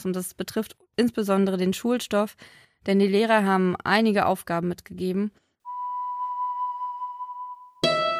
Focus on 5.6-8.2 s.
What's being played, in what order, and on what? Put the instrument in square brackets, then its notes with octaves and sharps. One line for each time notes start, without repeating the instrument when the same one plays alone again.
[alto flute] B5
[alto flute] D#5 [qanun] E5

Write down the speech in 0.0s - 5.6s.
Und das betrifft insbesondere den Schulstoff, denn die Lehrer haben einige Aufgaben mitgegeben.